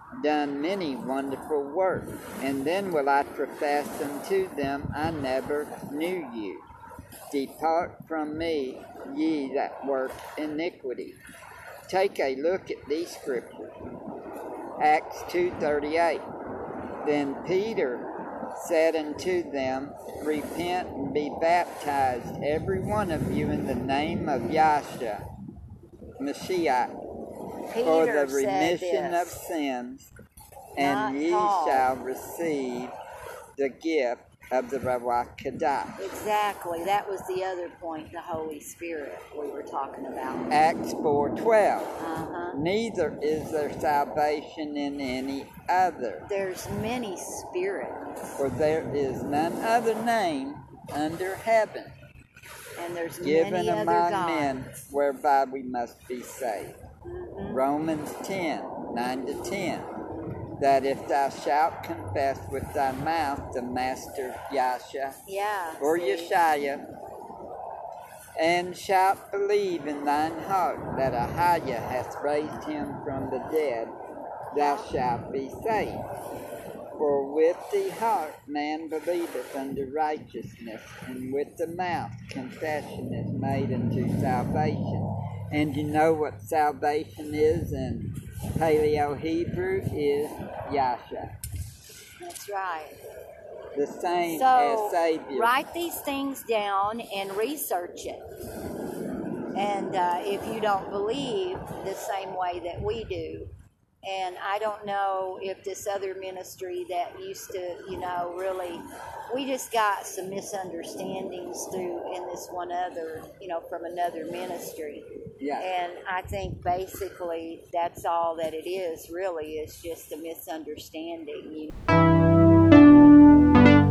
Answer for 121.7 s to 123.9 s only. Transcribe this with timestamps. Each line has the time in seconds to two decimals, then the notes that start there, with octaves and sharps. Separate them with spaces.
121.88 G2 E3 E4
122.72 E2 B2 D4
123.55 G2 D3 B3
123.65 D4